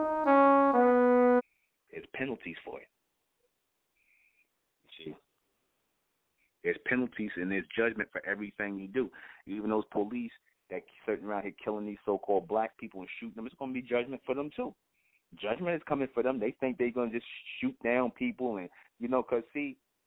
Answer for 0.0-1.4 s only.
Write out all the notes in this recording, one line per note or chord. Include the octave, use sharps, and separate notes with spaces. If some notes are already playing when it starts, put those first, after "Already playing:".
Already playing: D#4
C#4
B3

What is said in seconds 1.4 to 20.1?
There's penalties for it. See, there's penalties and there's judgment for everything you do. Even those police that sitting around here killing these so-called black people and shooting them, it's going to be judgment for them too. Judgment is coming for them. They think they're going to just shoot down people and, you know, because, see,